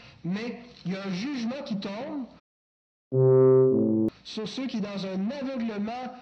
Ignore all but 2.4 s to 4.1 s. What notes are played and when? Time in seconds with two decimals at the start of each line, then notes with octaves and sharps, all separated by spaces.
3.13 C3
3.72 A2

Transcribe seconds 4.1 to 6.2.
sur ceux qui, dans un aveuglement